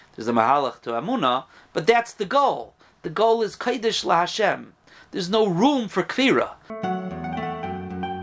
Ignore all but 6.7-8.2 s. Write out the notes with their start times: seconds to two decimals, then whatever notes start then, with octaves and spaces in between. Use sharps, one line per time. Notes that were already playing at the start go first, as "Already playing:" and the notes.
Already playing: A3
6.83 F#3 F#5
7.11 E2
7.24 F#5
7.33 G5
7.37 A3
7.43 F#5
7.63 F#2 G5
7.90 F#2
8.03 G5